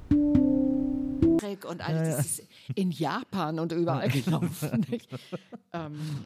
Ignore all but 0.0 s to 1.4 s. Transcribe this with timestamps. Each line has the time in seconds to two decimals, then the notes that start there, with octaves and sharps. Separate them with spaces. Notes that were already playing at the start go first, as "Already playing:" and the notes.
0.11 D4
0.35 C4
1.22 E4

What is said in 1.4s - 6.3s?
Derek und alles ja, ist in Japan und überall gelaufen. ähm,